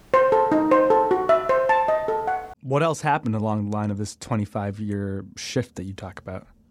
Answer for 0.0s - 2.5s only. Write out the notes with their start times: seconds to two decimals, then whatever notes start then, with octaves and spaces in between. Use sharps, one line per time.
0.14 C5
0.32 A4
0.52 D#4
0.71 C5
0.90 A4
1.11 F#4
1.29 E5
1.49 C5
1.69 A5
1.88 D#5
2.08 A4
2.27 F#5